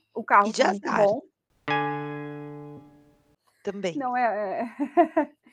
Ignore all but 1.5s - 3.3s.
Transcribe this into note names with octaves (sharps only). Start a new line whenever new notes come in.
D3 G#5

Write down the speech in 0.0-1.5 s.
O carro e de é azar bom.